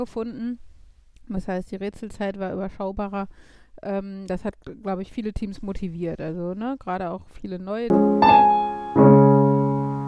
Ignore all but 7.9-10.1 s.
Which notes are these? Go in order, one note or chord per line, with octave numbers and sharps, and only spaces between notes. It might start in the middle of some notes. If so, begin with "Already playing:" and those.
Already playing: F3 G#3 C#4
A5
G#5
C#3 G#3 C#4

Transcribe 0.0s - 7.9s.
gefunden, Das heißt, die Rätselzeit war überschaubarer. Ähm, das hat, glaube ich, viele Teams motiviert. Also, ne, gerade auch viele neue